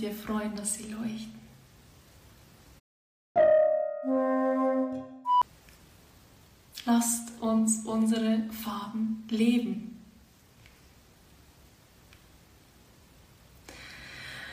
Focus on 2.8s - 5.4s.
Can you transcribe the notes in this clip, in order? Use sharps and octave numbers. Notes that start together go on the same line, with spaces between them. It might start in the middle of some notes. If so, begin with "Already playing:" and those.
D5 D#5 F5
C4
B5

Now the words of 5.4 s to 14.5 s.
Lasst uns unsere Farben leben.